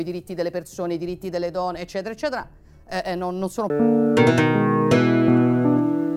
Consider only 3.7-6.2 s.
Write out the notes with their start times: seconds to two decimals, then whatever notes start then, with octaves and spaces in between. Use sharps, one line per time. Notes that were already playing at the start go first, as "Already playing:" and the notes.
Already playing: D3
3.79 A#3
4.17 B2 D#3
4.27 E3
4.38 D#3
4.54 G#3
4.91 B2 E3
5.28 B2
5.65 D4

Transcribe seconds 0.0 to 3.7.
i diritti delle persone, i diritti delle donne, eccetera, eccetera, eh, eh, non, non sono